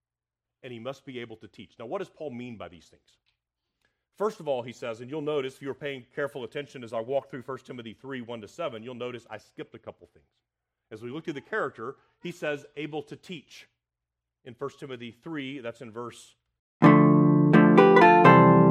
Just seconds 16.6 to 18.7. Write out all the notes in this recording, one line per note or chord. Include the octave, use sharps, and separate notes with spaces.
D2 D3 F3 A3
D2 D3 F3 A3
G4 B4
B4
F4 A4
F2 C3 E3 G3 A4 C5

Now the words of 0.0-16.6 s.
and he must be able to teach. Now, what does Paul mean by these things? First of all, he says, and you'll notice if you're paying careful attention as I walk through 1 Timothy 3 1 to 7, you'll notice I skipped a couple things. As we look through the character, he says, able to teach. In 1 Timothy 3, that's in verse